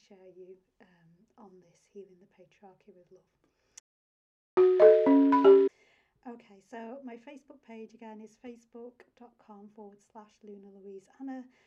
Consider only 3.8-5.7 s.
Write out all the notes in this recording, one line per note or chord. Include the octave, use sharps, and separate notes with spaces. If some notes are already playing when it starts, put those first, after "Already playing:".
F#4
A4 D#5
C#4
B5
G4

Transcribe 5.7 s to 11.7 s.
Okay, so my Facebook page again is facebook.com forward slash Luna Louise Anna.